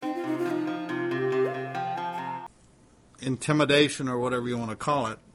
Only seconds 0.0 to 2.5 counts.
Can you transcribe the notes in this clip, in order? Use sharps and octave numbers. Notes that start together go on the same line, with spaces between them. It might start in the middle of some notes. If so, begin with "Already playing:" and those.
C4 D#4
F4
C3 D#4
F4
F3 D#4
F3
C3 F4
C3
G4
C3
F5
C3
F3 G5
F3 A5
A5
C3 A#5